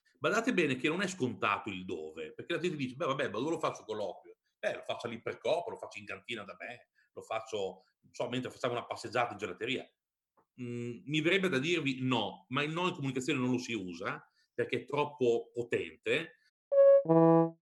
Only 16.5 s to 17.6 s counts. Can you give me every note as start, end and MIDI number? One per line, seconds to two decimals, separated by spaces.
16.72 16.96 73
17.07 17.42 52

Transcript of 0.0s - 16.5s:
Badate bene che non è scontato il dove, perché la gente dice, beh vabbè, ma dove lo faccio colloquio? Beh, lo faccio all'ipercopo, lo faccio in cantina da me, lo faccio, non so, mentre facciamo una passeggiata in gelateria. Mm, mi verrebbe da dirvi no, ma il no in comunicazione non lo si usa perché è troppo potente,